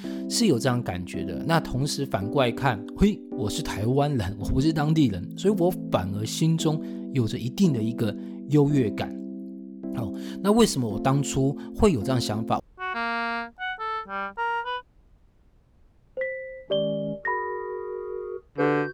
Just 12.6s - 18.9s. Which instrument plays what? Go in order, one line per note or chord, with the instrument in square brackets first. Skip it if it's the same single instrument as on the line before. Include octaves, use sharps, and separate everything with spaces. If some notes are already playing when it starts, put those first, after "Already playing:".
[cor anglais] F#4
A#3
F#5
A4
G3
A#4
B4
[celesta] C5 B6
[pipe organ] D#3 G#3 C#4 [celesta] G4 D5 G7
[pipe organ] F#4 G#4 A#4 [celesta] B5 A#6
[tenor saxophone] D3 [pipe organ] F#4 G6 [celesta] G4 B4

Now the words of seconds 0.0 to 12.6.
是有这样感觉的。那同时反过来看，嘿，我是台湾人，我不是当地人，所以我反而心中有着一定的一个优越感。哦，那为什么我当初会有这样想法？